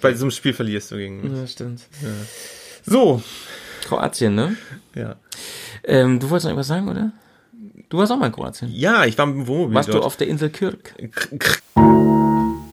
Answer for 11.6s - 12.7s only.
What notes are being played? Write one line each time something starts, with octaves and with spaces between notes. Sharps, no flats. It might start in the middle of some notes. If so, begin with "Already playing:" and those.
D2 E3 A#5